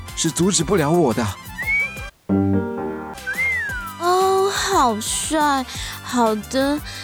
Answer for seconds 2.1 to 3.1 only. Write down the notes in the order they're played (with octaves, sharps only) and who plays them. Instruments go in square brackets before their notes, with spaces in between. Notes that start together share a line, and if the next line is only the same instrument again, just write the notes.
[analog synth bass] G2 [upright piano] G3
[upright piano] A#3
D#2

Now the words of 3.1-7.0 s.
哦，好帅！好的，